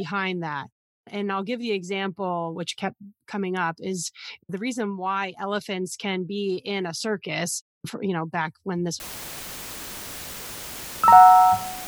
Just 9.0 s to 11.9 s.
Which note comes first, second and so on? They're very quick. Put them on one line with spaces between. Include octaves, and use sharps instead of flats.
E6 A#5 F#5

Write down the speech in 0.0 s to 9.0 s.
behind that. And I'll give the example, which kept coming up is the reason why elephants can be in a circus for, you know, back when this